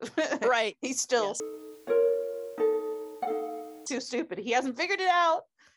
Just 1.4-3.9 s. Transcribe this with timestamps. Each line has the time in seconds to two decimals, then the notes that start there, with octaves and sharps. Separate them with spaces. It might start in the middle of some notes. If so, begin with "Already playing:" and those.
Already playing: D#4 A4
1.87 F4 A#4 C#5
2.58 D#4 A4
3.22 F#5
3.27 D#4 A4 F5